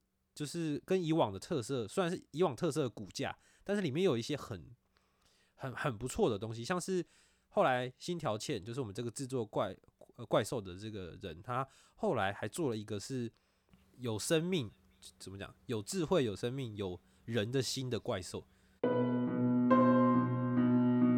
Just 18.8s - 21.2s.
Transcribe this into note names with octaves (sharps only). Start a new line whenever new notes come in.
B2 B4
B2
B2 C5
B2
B2
B2